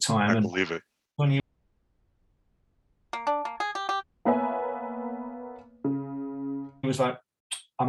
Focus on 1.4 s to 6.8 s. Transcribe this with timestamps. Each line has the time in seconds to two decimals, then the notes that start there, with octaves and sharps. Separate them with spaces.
3.13 A#3
3.27 D4
3.45 A#3
3.60 G#4
3.75 G4
3.89 G4
4.25 A#3 B3 B4 C#5 E5 G#5
5.84 C#3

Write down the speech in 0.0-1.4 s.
time. I and believe it. Johnny